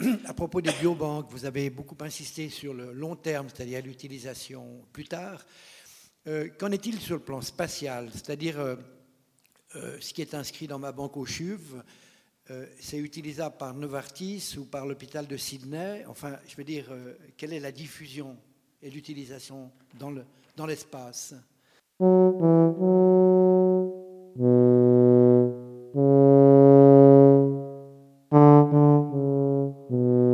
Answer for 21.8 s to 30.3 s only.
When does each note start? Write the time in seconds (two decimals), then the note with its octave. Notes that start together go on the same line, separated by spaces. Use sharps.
22.01 F#3
22.40 E3
22.80 F#3
24.38 B2
25.97 C#3
28.33 D3
28.72 D3
29.12 C#3
29.91 B2